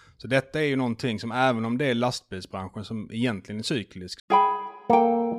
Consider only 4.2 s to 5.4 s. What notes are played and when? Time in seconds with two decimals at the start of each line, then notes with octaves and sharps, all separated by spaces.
4.30 G#4 G5 B5
4.90 A#3 A4 G5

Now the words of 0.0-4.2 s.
Så detta är ju någonting som även om det är lastbilsbranschen som egentligen är cyklisk